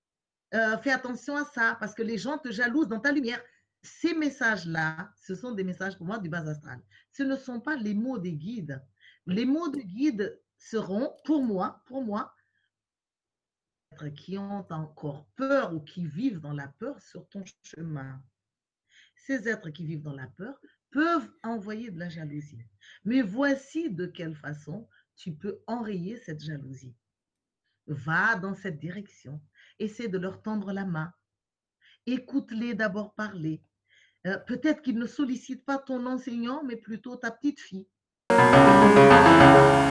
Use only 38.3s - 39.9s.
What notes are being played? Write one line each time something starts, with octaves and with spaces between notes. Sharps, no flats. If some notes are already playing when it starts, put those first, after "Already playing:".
Already playing: F#3 A#3
B2
C#2
G3
G#3
C#3
F2
E3
C#2
C#3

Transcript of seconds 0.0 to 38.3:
Euh, fais attention à ça parce que les gens te jalousent dans ta lumière ces messages-là, ce sont des messages pour moi du bas astral. Ce ne sont pas les mots des guides. Les mots des guides seront, pour moi, pour moi, qui ont encore peur ou qui vivent dans la peur sur ton chemin. Ces êtres qui vivent dans la peur peuvent envoyer de la jalousie. Mais voici de quelle façon tu peux enrayer cette jalousie. Va dans cette direction. Essaie de leur tendre la main. Écoute-les d'abord parler. Euh, peut-être qu'ils ne sollicitent pas ton enseignant, mais plutôt ta petite fille